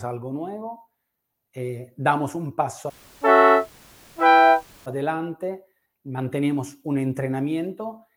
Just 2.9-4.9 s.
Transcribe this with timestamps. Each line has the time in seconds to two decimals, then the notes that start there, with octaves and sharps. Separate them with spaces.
3.23 C#4 F#4 A4 E5
4.19 E4 B4 E5 G5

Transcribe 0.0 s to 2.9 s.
algo nuevo, eh, damos un paso